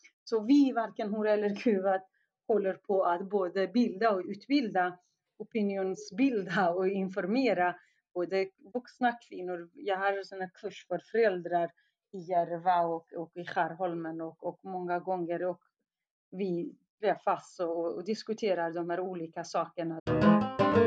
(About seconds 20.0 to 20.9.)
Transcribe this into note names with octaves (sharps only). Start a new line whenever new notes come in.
D#2 B2
E3 F3 G#3
C4
G3 C4 D4
G2 A3 A#3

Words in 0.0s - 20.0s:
Så vi, varken Hora eller kuvad, håller på att både bilda och utbilda, opinionsbilda och informera både vuxna kvinnor. Jag har en kurs för föräldrar i Järva och, och i Skärholmen och, och många gånger och vi träffas och, och diskuterar de här olika sakerna.